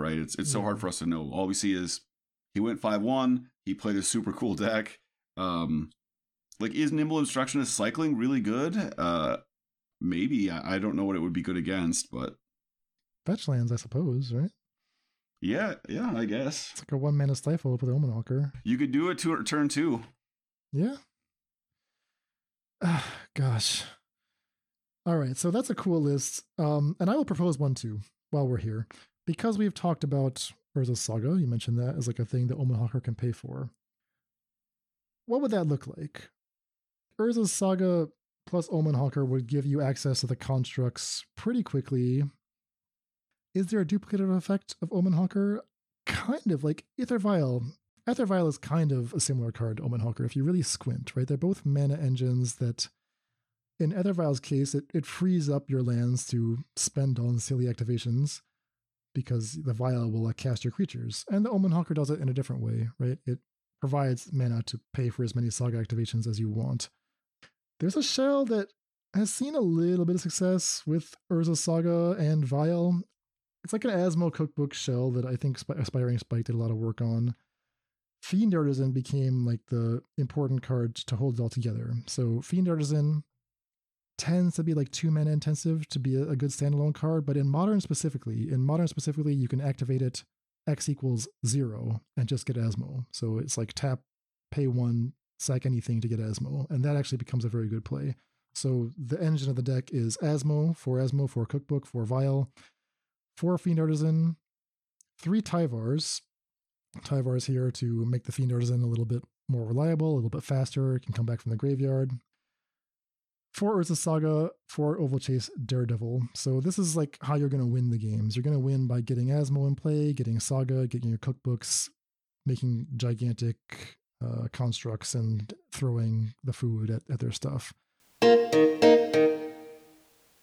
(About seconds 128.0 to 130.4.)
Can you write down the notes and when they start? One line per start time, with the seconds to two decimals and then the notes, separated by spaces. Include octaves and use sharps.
128.22 A#3 F4
128.52 D#3
128.82 A#3 D#4
129.13 D#3